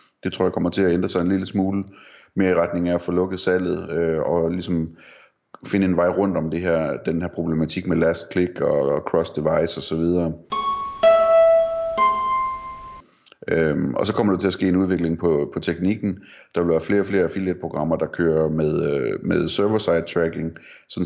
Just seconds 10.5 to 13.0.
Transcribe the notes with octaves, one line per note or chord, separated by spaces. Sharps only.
C#6
E5
C6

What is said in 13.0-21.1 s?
Øhm, og så kommer der til at ske en udvikling på, på teknikken. Der vil være flere og flere affiliate-programmer, der kører med, øh, med server-side tracking, sådan